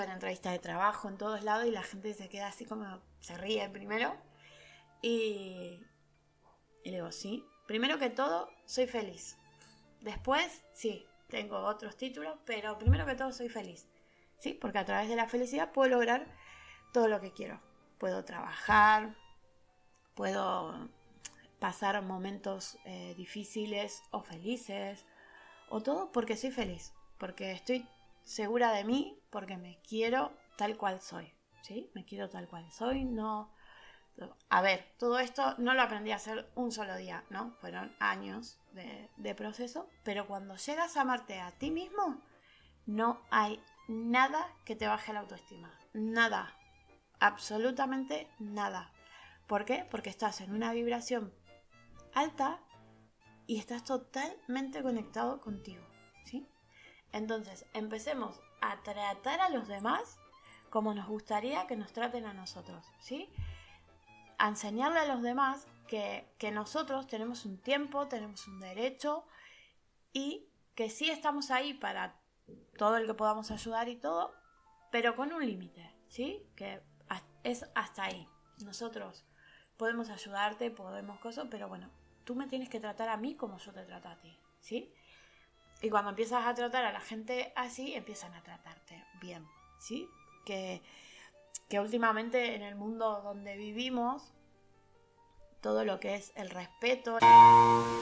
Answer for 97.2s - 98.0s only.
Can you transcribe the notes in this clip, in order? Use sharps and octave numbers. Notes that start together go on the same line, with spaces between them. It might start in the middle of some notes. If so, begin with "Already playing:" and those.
A#2